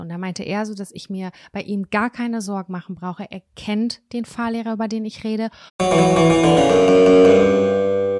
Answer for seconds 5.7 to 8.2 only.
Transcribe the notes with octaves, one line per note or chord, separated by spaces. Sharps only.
F#3
E3
F#3
E3
E3
D3
C#3
F#2
F#2
F#2
G2